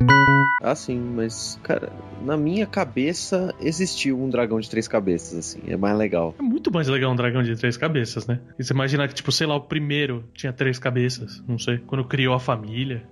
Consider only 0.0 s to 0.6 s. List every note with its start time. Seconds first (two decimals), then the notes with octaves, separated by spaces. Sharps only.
0.01 B2
0.09 C#3 B5 F#6 B6
0.27 C#3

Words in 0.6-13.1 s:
Ah, sim, mas, cara, na minha cabeça existiu um dragão de três cabeças, assim, é mais legal. É muito mais legal um dragão de três cabeças, né? E você imaginar que, tipo, sei lá, o primeiro tinha três cabeças, não sei, quando criou a família.